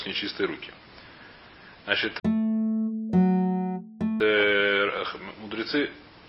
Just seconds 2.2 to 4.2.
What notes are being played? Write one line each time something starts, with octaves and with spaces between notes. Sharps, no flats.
A3
F#3
A3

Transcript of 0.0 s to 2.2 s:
в нечистые руки. Значит,